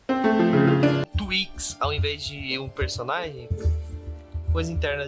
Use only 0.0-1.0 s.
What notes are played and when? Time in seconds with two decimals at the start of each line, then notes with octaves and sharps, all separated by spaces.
0.09 C4
0.24 A3
0.39 F3
0.53 C#3
0.67 F4
0.83 D4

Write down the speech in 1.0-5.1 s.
tweaks ao invés de um personagem, coisa interna